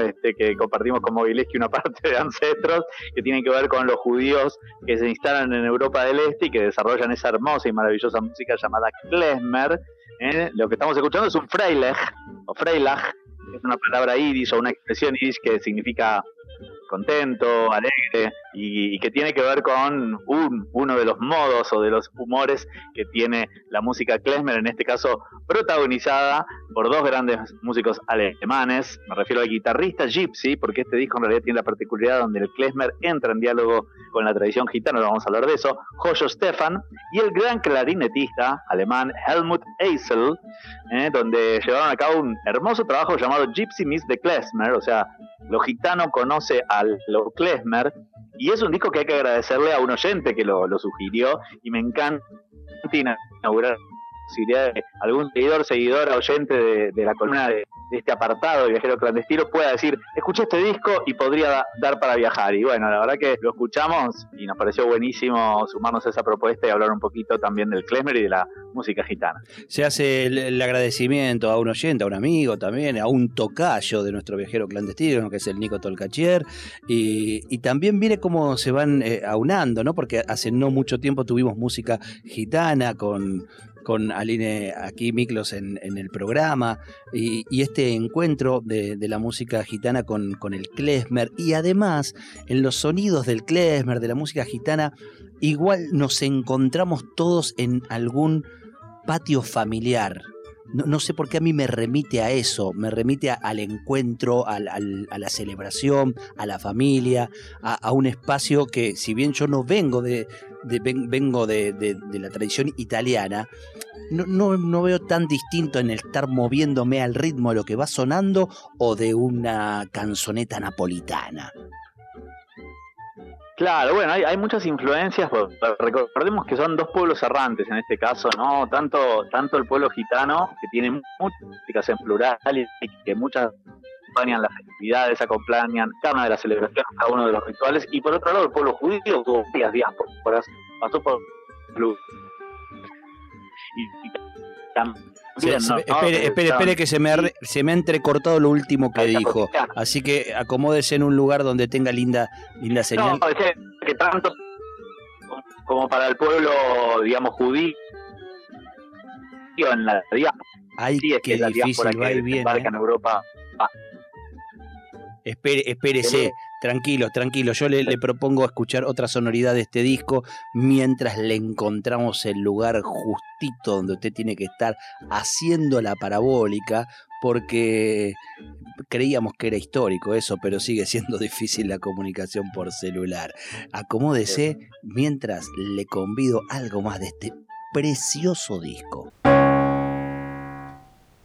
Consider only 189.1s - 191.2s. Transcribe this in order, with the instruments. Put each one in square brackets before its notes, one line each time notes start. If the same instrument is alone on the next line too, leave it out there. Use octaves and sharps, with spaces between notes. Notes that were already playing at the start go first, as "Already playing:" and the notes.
[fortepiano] C#2 C#5